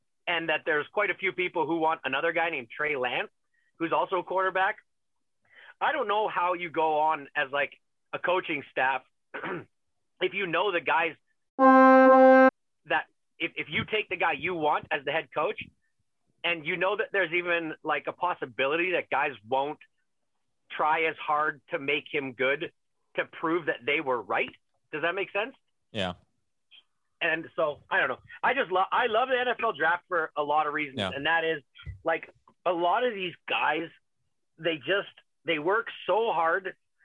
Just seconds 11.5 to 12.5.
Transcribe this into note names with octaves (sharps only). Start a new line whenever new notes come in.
C4
C4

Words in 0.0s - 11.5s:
and that there's quite a few people who want another guy named Trey Lance, who's also a quarterback. I don't know how you go on as like a coaching staff if you know the guys